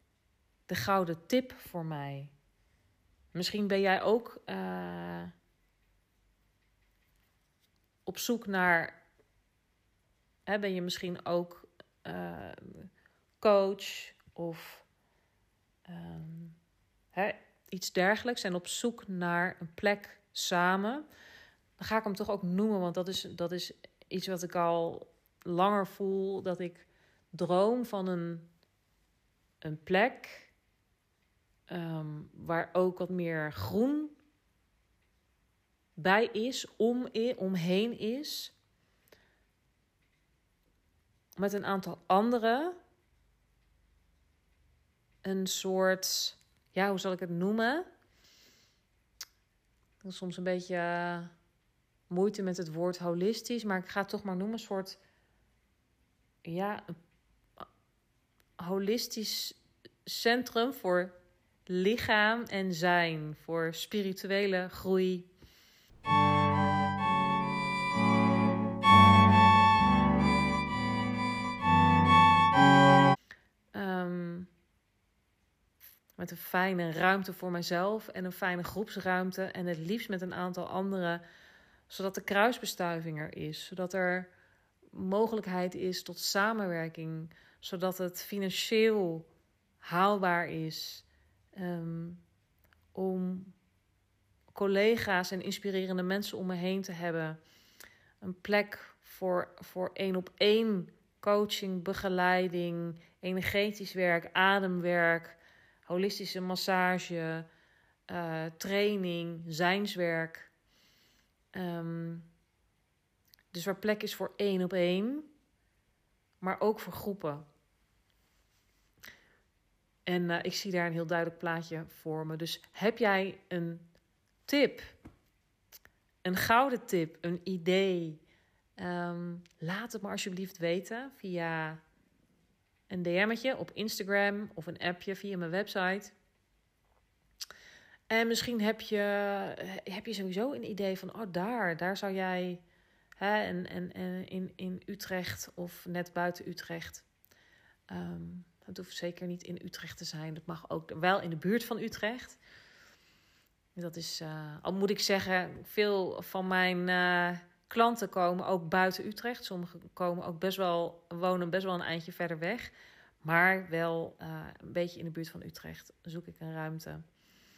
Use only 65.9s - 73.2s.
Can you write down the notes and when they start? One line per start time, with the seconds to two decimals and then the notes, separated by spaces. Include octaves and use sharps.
66.06 G2 D3 G3 A5 C#6
66.53 G5 B5
66.99 C#3 F#3 A3 A5 C#6
67.46 B5 D6
67.92 A2 F#3 A3 C#4
68.83 G2 F#3 A3 A5 C#6
69.30 A5 C#6
69.76 D2 D3 G3 B3
70.22 B5 D6
70.68 A2 G3 B3 B5 D6
71.15 B5 D6
71.60 F#2 E3 G3 B3 A5 C#6
72.07 A5 C#6
72.53 C#3 F#3 C#4 G5 B5